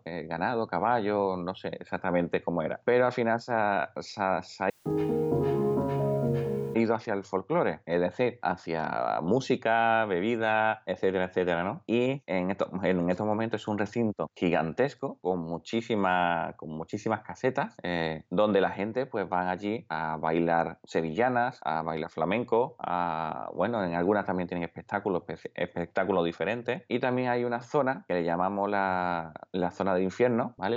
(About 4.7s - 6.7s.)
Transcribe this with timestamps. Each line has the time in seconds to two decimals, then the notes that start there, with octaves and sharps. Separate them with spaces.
4.86 D#3 G#4
5.09 A#3
5.31 C#3 F4
5.41 G#4
5.47 F4
5.54 G#3
5.62 G#4
5.76 C#3 C#5
5.99 G#3 D#5
6.22 A#2 A#4
6.45 G#3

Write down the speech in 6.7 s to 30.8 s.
ido hacia el folclore, es decir, hacia música, bebida, etcétera, etcétera, ¿no? Y en estos, en estos momentos es un recinto gigantesco con, muchísimas con muchísimas casetas eh, donde la gente pues van allí a bailar sevillanas, a bailar flamenco, a, bueno, en algunas también tienen espectáculos, espectáculos diferentes y también hay una zona que le llamamos la, la zona de infierno, ¿vale?